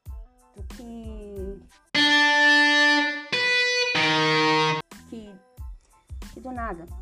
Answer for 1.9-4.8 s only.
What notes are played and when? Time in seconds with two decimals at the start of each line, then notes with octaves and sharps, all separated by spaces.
1.96 D4
3.33 B4
3.95 D#3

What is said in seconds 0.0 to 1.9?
Do que,